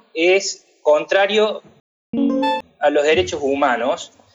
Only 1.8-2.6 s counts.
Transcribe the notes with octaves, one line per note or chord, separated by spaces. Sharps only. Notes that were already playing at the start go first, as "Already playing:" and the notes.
A#3 C#4
C5
A5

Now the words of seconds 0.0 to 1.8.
es contrario